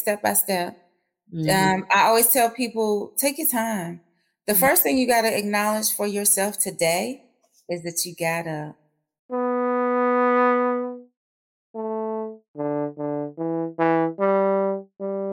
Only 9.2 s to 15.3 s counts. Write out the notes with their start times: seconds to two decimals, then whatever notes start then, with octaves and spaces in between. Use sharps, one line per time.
9.32 B3
11.76 A3
12.57 D3
12.98 D3
13.38 E3
13.79 E3
14.20 G3
15.01 G3